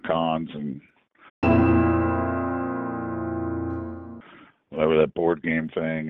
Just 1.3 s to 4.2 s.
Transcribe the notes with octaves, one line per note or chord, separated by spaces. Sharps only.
F2 A#2 E4 E7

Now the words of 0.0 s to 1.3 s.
cons and